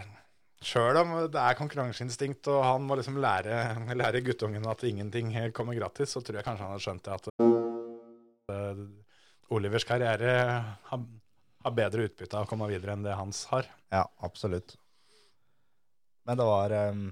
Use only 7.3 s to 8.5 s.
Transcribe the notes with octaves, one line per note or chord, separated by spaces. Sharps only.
A#2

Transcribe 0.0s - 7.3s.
Sjøl om det er konkurranseinstinkt, og han må liksom lære, lære guttungen at ingenting kommer gratis, så tror jeg kanskje han har skjønt det at